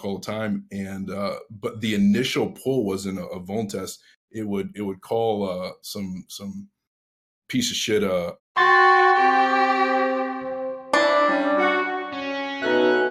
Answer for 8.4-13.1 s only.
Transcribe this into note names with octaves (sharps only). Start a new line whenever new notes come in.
F#4 G5 C6 C#6 A6
C4 G4 C5
D4 E4
G3 C#4
F#4
C#4
B2 D#4 A4 E5 F#6